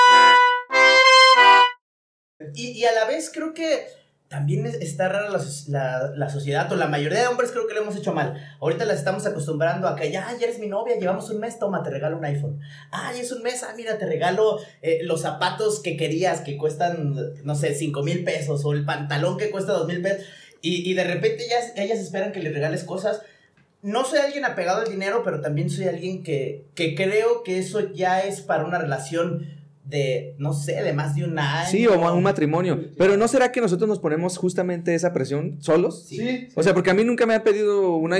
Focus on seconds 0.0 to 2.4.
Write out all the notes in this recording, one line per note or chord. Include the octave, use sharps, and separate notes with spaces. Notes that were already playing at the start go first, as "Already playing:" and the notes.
Already playing: B4 B5
G3 C4 F4
C4 E4 G4 C5 C6
C5 C6
B3 E4 G4 B4 B5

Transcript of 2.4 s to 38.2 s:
Y, y a la vez creo que también es- está rara la, la- sociedad, o la mayoría de hombres creo que lo hemos hecho mal. Ahorita las estamos acostumbrando a que ya, ya eres mi novia, llevamos un mes, toma, te regalo un iPhone. Ay, es un mes, ah, mira, te regalo eh, los zapatos que querías, que cuestan, no sé, 5 mil pesos, o el pantalón que cuesta 2 mil pesos. Y, y de repente ellas, ellas esperan que les regales cosas. No soy alguien apegado al dinero, pero también soy alguien que, que creo que eso ya es para una relación de, no sé, de más de un año. Sí, o un matrimonio. Pero ¿no será que nosotros nos ponemos justamente esa presión solos? Sí. O sea, porque a mí nunca me han pedido una.